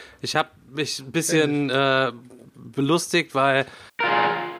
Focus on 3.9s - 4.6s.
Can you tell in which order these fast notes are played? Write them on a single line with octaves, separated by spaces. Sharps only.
A#4 F4 G#4